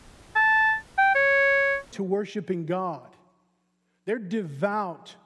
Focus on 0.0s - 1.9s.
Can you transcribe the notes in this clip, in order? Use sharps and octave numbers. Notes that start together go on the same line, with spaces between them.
A5
G5
C#5